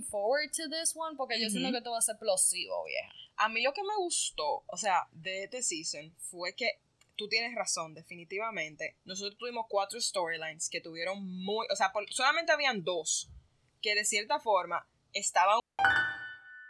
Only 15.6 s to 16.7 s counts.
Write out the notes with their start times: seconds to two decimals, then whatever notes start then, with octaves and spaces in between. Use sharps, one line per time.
15.79 G5
15.85 F#6
15.90 A6
15.96 F#6